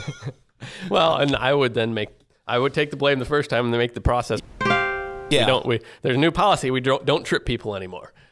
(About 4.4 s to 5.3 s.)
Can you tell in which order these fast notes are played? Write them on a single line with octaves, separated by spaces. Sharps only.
C5 G4 F5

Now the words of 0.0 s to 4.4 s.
Well, and I would then make I would take the blame the first time and then make the process.